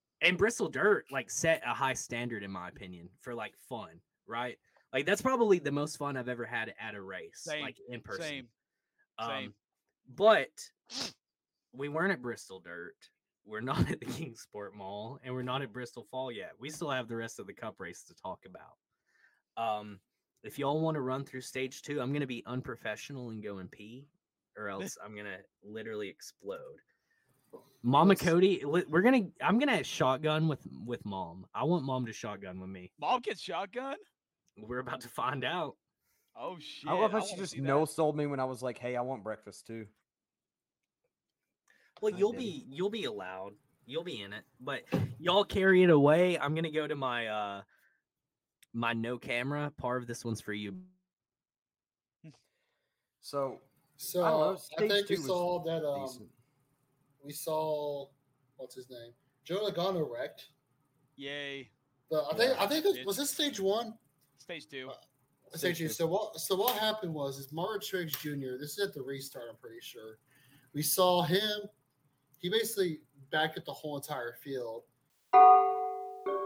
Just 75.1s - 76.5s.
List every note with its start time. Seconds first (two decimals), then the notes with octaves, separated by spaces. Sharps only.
75.33 G4 A4 F5 F#5 B5
76.26 G4 D5